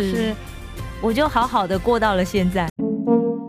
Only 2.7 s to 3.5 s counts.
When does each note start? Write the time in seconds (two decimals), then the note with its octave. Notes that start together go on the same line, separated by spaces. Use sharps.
2.79 F3 G#3 A3 C#4
3.07 F3 G#3 A#3 C#4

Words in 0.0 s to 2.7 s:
可是我就好好的过到了现在。